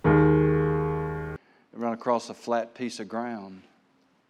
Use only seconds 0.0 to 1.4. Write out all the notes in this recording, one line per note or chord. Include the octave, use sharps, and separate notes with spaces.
D#2 D#3 G#3